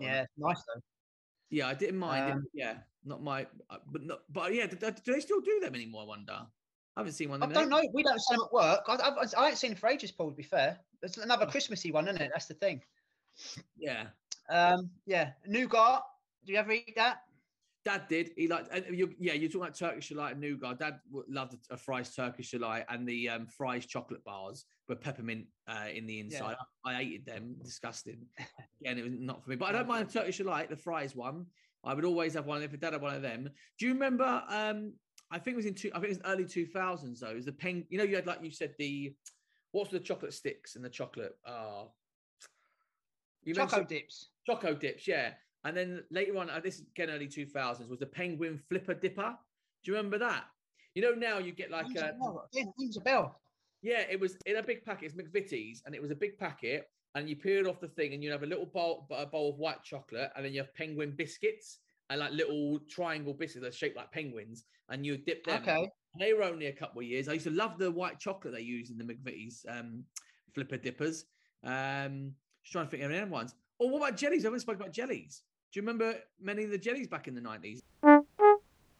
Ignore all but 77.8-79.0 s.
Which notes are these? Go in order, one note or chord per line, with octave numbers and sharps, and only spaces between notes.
D4
G#4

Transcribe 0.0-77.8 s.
Yeah, nice though. Yeah, I didn't mind. Um, Yeah, not my uh, but not, but yeah, do, do they still do them anymore? I wonder. I haven't seen one I don't know. We don't sell them at work. I, I, I ain't seen them for ages, Paul. To be fair, it's another Christmassy one, isn't it? That's the thing. Yeah. Um, yeah, nougat. Do you ever eat that? Dad did. He liked. And you, yeah, you're talking about Turkish delight and nougat. Dad loved a, a Fry's Turkish delight and the um, Fry's chocolate bars with peppermint uh, in the inside. I, I hated them. Disgusting. Again, it was not for me. But I don't mind the Turkish delight, the Fry's one. I would always have one if Dad had one of them. Do you remember? Um, I think it was in two. I think it was early two thousands. Though, it was the pen? You know, you had like you said the what's the chocolate sticks and the chocolate. Oh, you Choco dips. Choco dips, yeah. And then later on, uh, this again early 2000s, was the penguin flipper dipper. Do you remember that? You know, now you get like, Rings a uh. Yeah, rings a bell. yeah, it was in a big packet. It's McVitie's, and it was a big packet. And you peeled off the thing, and you have a little bowl, a bowl of white chocolate, and then you have penguin biscuits and like little triangle biscuits that are shaped like penguins, and you dip them. Okay. They were only a couple of years. I used to love the white chocolate they use in the McVitie's um, flipper dippers. Um, just trying to think of any other ones. Or what about jellies? I haven't spoken about jellies. Do you remember many of the jellies back in the 90s?